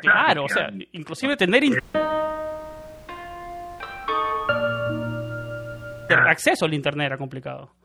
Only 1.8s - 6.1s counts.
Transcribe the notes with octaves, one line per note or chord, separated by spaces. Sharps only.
D#4
F4
G5 E6
D#4 A4 D#5 C#6
A#2 D5 F6
A#2 D#4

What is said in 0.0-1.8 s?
Claro, o sea, inclusive tener